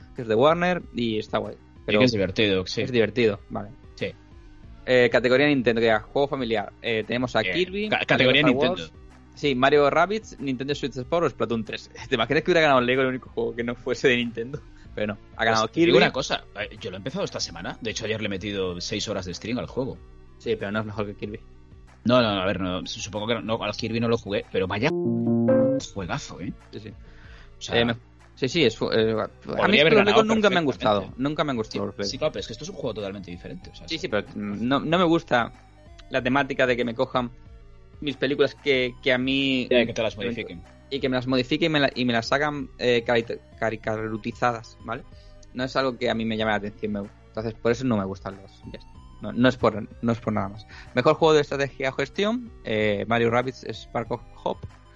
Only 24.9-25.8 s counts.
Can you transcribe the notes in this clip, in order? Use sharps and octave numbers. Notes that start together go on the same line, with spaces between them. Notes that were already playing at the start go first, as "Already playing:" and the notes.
Already playing: F3
A#2
A#2
C#3 C5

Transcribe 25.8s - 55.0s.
juegazo, ¿eh? Sí, sí. O sea, eh, sí, sí, es, eh, a mí los Lego nunca me han gustado. Nunca me han gustado sí, Sí, claro, es que esto es un juego totalmente diferente. O sea, sí, sí, pero no, no me gusta la temática de que me cojan mis películas que, que a mí... que te las modifiquen. Y que me las modifiquen y me, y me las hagan eh, caricaturizadas, ¿vale? No es algo que a mí me llame la atención. Entonces, por eso no me gustan los... No, no, es por, no es por nada más. Mejor juego de estrategia o gestión, eh, Mario Rabbids Spark of Hope.